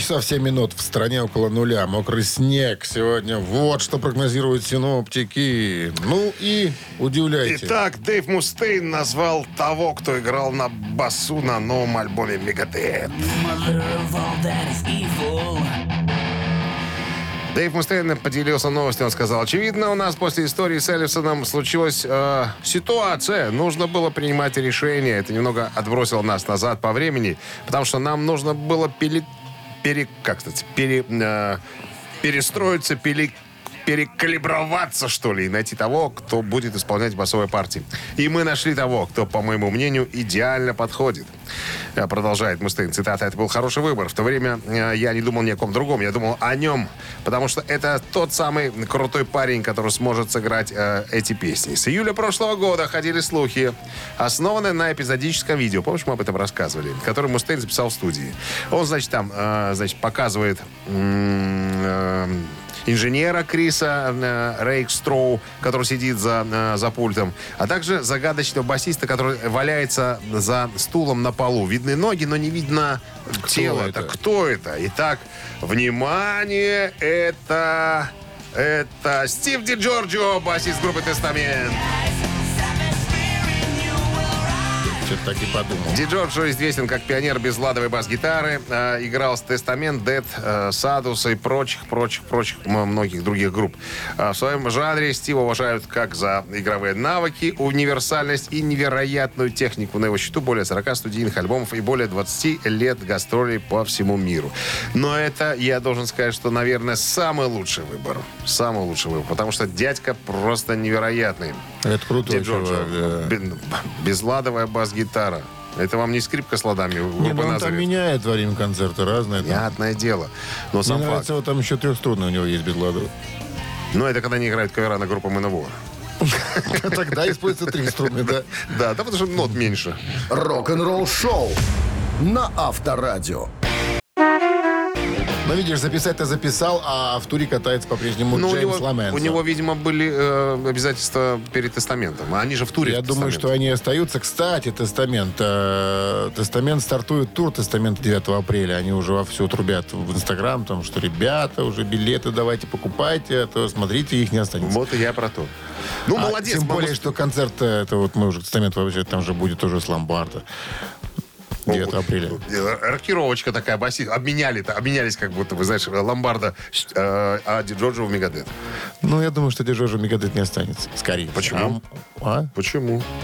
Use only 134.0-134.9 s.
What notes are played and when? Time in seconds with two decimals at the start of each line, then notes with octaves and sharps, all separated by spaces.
134.17 D#4 F#4
134.40 F4
134.48 F#4
134.62 E4